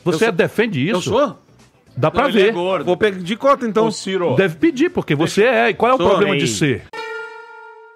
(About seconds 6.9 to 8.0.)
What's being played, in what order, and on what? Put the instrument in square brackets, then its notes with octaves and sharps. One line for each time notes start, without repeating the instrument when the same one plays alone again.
[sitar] A4 A#4